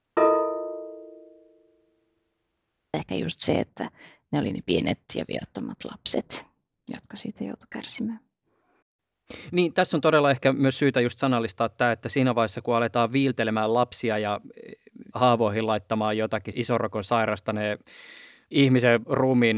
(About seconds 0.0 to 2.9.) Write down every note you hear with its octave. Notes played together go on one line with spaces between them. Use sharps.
E4 F4 A4 A#4 D#5 E5